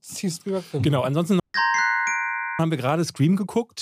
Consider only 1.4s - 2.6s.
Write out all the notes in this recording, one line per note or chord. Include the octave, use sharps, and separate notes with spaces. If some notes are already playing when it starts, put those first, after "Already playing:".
A#5 C6 G6 G#6 A#6
F#6 B6 C7
D7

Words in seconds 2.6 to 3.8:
haben wir gerade Scream geguckt.